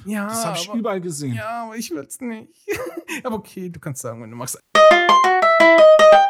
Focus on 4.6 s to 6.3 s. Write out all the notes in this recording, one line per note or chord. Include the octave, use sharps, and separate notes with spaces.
D#5
F4
C6
F#4
E5
E4
D#5
D#5
G5